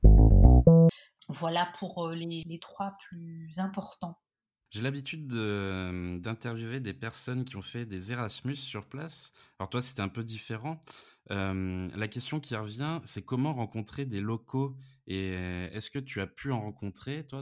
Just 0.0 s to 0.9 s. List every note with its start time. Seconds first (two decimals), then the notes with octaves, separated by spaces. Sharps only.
0.04 G#1
0.18 A1
0.30 F#1
0.44 B1
0.67 E3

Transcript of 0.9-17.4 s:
Voilà pour euh, les, trois plus importants. J'ai l'habitude d'interviewer des personnes qui ont fait des Erasmus sur place. Alors toi, c'était un peu différent. Euh, la question qui revient, c'est comment rencontrer des locaux et est-ce que tu as pu en rencontrer, toi?